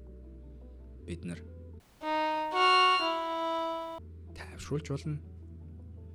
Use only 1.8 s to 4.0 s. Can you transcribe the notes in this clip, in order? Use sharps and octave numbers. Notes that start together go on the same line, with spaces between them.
D#4
F#4 F6
E4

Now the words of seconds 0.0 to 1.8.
бид нар